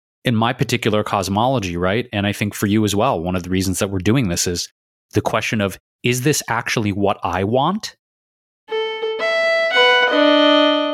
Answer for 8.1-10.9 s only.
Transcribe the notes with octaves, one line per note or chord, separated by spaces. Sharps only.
A4
E5
B4 F#5
D4 D#5